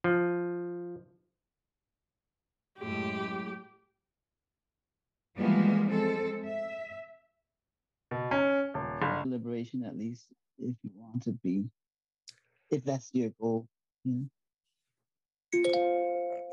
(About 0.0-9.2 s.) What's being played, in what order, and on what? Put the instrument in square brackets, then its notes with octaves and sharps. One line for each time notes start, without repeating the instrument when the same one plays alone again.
[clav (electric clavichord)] F3
[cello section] F#2 A2 G#3 [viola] G4
[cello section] E3 F3 G3 G#3 A#3 B3
G#3 C4 A4
E5
[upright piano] B2
C#4
D#1
G1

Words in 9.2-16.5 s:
liberation at least if you want to be. If that's your goal you know,